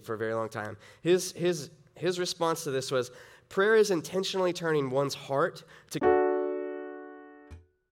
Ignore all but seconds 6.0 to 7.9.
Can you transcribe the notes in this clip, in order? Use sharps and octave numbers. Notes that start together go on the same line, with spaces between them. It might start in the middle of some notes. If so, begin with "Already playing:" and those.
D4 F#4 A4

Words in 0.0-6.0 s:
for a very long time. His, his, his response to this was prayer is intentionally turning one's heart to